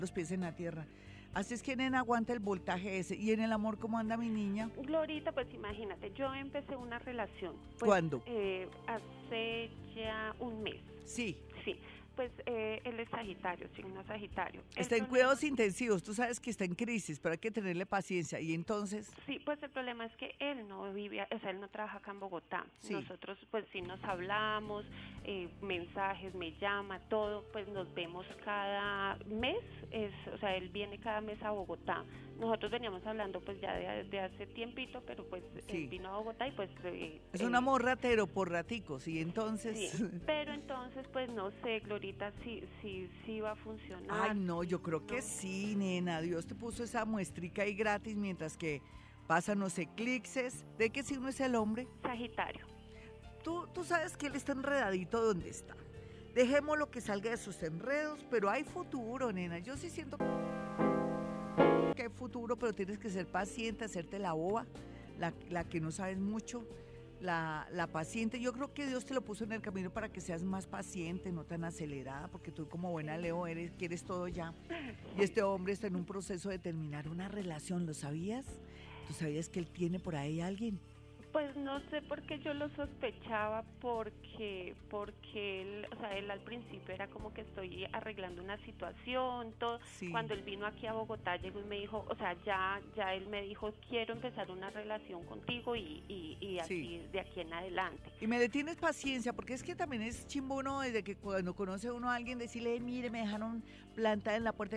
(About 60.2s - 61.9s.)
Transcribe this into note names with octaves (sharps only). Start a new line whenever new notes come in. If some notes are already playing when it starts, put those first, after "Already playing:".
Already playing: E3 G#3 C4 G4
E3 G#3 C4 G4
E3 A#3 C#4 F4 G#4